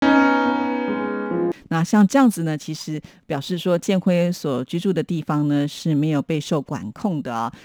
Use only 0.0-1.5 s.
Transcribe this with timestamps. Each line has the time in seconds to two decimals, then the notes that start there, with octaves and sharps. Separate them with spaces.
0.02 B3 C#4 D#4
0.46 B3
0.88 G#3
1.31 F3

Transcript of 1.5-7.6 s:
那像这样子呢，其实表示说建辉所居住的地方呢是没有备受管控的啊。